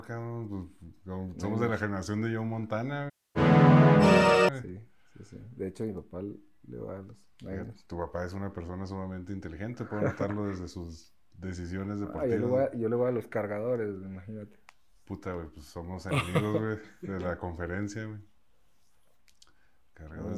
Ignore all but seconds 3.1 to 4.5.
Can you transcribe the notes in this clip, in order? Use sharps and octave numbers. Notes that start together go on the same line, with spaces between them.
E2 A2 D3 E3 G#3 B3
F#3 A#4 D5 D#5 E7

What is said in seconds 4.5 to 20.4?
güey. Sí, sí, sí. De hecho, mi papá le va a los Tu papá es una persona sumamente inteligente, puedo notarlo desde sus decisiones deportivas. Ah, yo, le voy a, yo, le voy a, los cargadores, imagínate. Puta, güey, pues somos enemigos, güey, de la conferencia, güey. Cargadores.